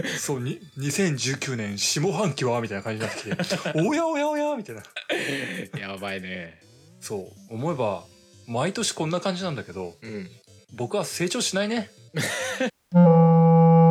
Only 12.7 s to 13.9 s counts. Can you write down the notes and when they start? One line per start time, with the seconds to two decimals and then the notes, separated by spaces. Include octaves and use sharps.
12.95 F3
13.06 E3